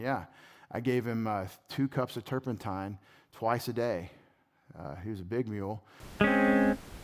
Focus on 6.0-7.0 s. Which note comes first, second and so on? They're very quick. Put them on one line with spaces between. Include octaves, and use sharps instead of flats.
G#3 C#4 C4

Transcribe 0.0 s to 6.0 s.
Yeah. I gave him uh, two cups of turpentine twice a day. Uh, he was a big mule.